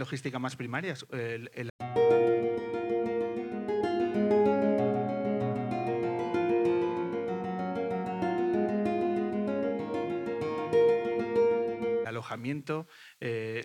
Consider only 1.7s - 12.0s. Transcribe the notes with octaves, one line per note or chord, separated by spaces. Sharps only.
B2
A#4
F4
A#3
A#3
A#4
F4
A#3
A#3
F4
B3
G#3
G#4
F4
B3
G#3
G#4
C#4
G#3
B2
B2
C#4
G#3
B2
B2
F4
A#3
F3
B4
F4
A#3
F3
B4
C#4
A#3
F#3
F#3
C#4
A#3
F#3
F#3
F4
B3
G#3
G#3
F4
B3
G#3
G#3
C#4
A#3
D#3
F4
C#4
A#3
D#3
F4
A#4
F4
A#3
A#3
A#4
F4
A#3
A#3